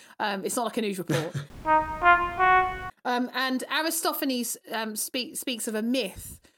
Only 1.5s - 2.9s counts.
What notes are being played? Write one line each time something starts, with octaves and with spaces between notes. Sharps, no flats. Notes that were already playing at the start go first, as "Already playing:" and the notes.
D#4
F4
F#4